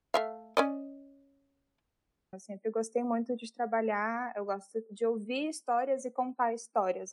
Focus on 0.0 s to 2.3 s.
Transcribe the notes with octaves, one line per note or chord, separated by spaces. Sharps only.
A3 E5 F5
C#4 D5 D#5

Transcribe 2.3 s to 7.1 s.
Eu sempre gostei muito de trabalhar. Eu gosto de ouvir histórias e contar histórias.